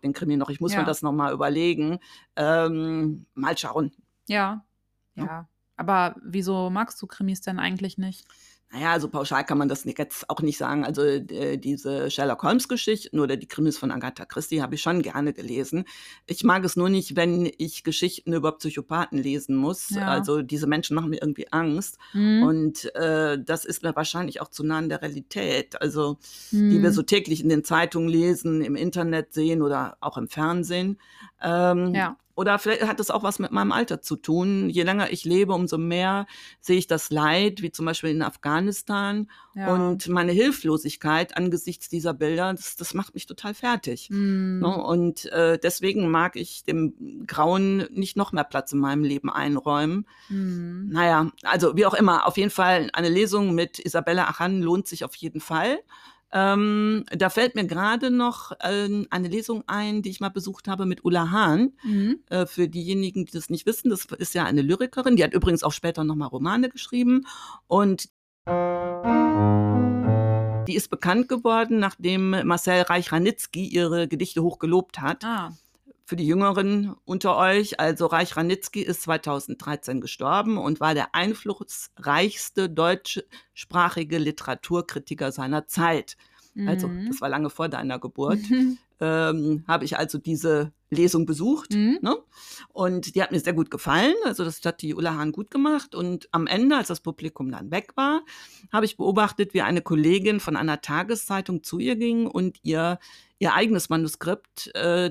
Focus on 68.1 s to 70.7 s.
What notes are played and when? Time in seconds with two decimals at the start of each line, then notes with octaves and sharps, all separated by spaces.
68.47 F3
69.04 A#3 D#4
69.35 G#2
69.72 B3
70.03 A2